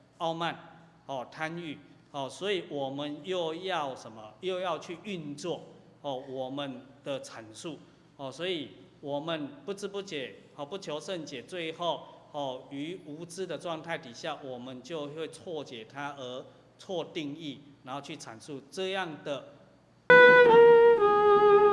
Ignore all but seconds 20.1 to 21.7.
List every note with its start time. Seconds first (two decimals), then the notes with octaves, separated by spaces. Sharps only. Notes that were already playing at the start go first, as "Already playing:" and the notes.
Already playing: B4
20.49 A#4
21.01 G#4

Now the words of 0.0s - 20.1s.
傲慢，哦，贪欲，哦，所以我们又要什么？又要去运作，哦，我们的阐述，哦，所以我们不知不解，哦，不求甚解，最后，哦，于无知的状态底下，我们就会错解它而。错定义，然后去阐述这样的